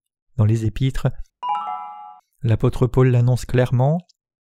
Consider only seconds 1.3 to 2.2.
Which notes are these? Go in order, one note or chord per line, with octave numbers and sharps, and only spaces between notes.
B5
G#5
E6
D6
F#5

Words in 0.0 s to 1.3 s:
Dans les épîtres,